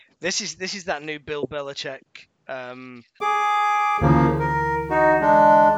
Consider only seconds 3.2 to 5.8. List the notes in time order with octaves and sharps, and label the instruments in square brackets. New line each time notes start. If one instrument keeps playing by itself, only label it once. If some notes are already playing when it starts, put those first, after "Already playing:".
[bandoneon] G#4 D6
[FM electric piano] D2 E3 [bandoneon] C#3 F3 A#3
[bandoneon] A#4
D#4 F#4
G#3 D4